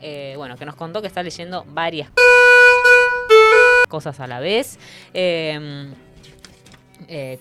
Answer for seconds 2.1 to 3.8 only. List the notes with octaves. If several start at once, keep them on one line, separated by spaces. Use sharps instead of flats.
B4
B4
A4
B4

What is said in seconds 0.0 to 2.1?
eh, bueno, que nos contó que está leyendo varias